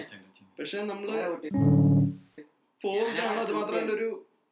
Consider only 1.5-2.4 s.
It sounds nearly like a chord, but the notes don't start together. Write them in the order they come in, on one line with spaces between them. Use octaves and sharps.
G3 C#4 A2 D3 F#3